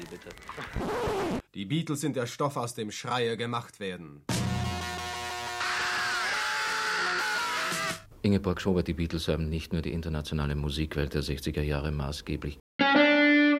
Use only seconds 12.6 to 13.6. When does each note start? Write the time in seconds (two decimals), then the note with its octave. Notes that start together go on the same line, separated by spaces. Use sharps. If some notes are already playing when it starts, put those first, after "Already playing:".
12.81 C#4
12.96 D4